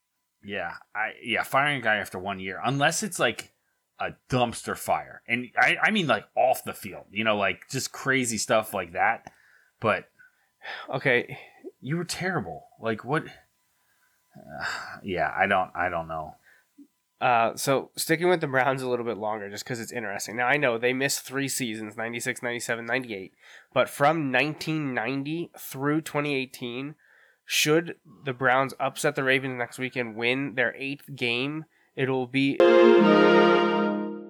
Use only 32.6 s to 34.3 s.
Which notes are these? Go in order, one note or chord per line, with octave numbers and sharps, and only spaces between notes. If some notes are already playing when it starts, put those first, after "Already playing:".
Already playing: A#3 F4 G#4 C5
F3 G#3 D#4 A#4